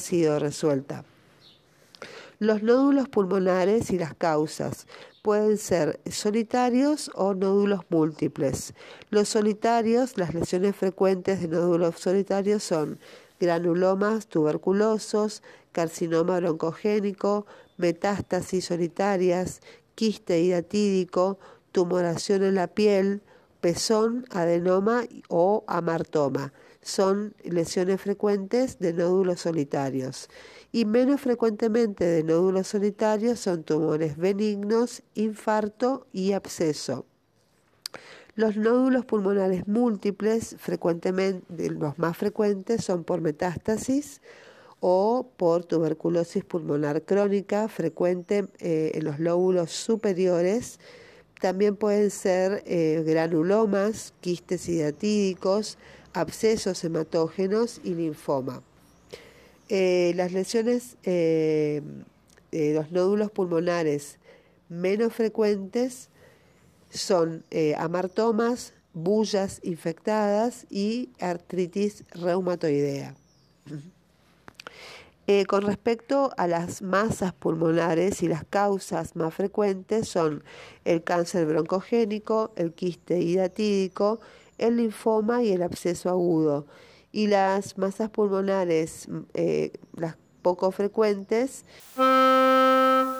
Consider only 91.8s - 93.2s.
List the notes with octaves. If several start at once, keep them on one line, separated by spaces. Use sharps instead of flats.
C4